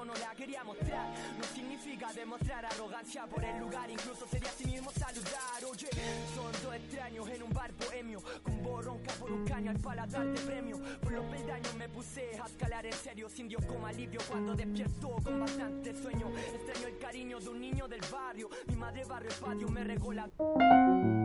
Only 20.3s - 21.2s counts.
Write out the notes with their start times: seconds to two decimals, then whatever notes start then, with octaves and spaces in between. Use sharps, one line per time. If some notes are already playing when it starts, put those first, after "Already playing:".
20.39 D#4
20.56 C4 F5
20.71 C4 F#5
20.87 F#3
21.02 A2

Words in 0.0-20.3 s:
no la quería mostrar. No significa demostrar arrogancia por el lugar, incluso sería así mismo saludar. Oye, son dos extraños en un bar bohemio, con borronca por un caño al paladar de premio. Por los peldaños me puse a escalar en serio, sin Dios como alivio cuando despierto con bastante sueño. Extraño el cariño de un niño del barrio, mi madre barrio patio me regó las